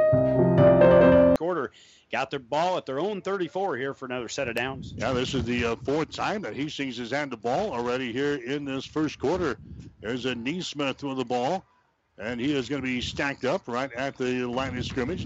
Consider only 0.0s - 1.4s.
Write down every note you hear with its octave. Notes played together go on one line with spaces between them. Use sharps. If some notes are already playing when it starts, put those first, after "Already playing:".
Already playing: D#5
C2
C3 F3
C2 D5
C3 F3 C5
D5
F2 C5
D5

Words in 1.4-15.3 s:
quarter. Got their ball at their own 34 here for another set of downs. Yeah, this is the uh, fourth time that Hastings has had the ball already here in this first quarter. There's a Neesmith with the ball, and he is going to be stacked up right at the line of scrimmage.